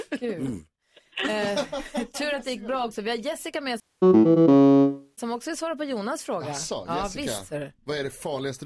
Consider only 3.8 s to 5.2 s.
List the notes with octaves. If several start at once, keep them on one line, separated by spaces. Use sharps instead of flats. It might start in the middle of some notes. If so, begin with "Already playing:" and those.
F#3
A2
E3
E3
C#3